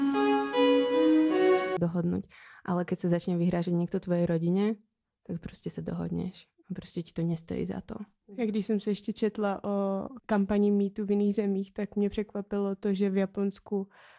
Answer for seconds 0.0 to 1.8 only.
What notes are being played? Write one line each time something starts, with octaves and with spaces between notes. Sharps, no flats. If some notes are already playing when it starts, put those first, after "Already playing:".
Already playing: C#4
G#4
C#4 B4
D#4 B4
F#4 C#5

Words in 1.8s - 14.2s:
dohodnout, ale keď se začne vyhrážet někdo tvojej rodině, tak prostě se dohodneš. A prostě ti to nestojí za to. Jak když jsem se ještě četla o kampani mýtu v jiných zemích, tak mě překvapilo to, že v Japonsku